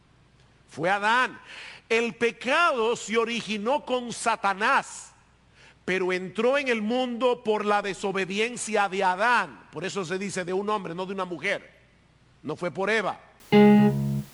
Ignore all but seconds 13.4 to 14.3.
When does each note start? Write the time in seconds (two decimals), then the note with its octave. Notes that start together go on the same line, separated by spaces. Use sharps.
13.52 C#2 G#3 G#4
13.78 C#2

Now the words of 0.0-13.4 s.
Fue Adán. El pecado se originó con Satanás pero entró en el mundo por la desobediencia de Adán. Por eso se dice de un hombre, no de una mujer. No fue por Eva,